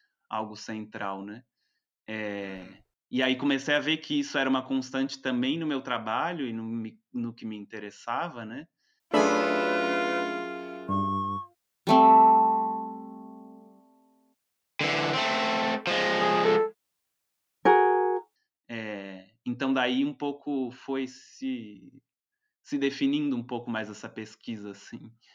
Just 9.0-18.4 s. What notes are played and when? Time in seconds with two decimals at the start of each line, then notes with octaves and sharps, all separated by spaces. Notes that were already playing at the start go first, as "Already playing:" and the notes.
9.14 F#2 A3 D4 F4 G#4 B4 E5 B5
10.89 G2 C#6
11.87 G3 A3 C4
14.81 D3 E3
15.13 A3 C4
15.87 F3 G#3
16.20 G#4
16.45 A4
17.65 F#4 G#4 A#4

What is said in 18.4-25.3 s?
É, então daí um pouco foi se se definindo um pouco mais essa pesquisa, assim